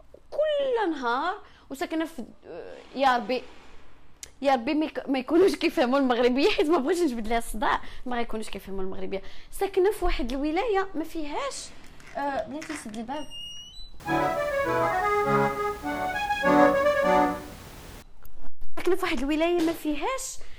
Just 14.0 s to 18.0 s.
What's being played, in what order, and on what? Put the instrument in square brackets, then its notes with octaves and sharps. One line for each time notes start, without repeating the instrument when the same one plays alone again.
[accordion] D3 F#3 B3 E4 G#5
E5
D5
C#5
B2 A3 E4 B4
G#4
F#4
G#4
C#3 G#3 C#4 G#4
G#4
G#4
F#3 A3 D4 F#5
G#5
G#5
D3 F#3 B3 D4 C#5
C#5
C#5
D5
C#5
F#3 B3 D4 D5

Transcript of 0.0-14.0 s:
كل نهار وساكنة في يا ربي يا ربي ما يكونوش كيفهموا المغربية حيت ما بغيتش نجبد لها الصداع ما غيكونوش كيفهموا المغربية. ساكنة في واحد الولاية ما فيهاش آه بلاتي نسد الباب.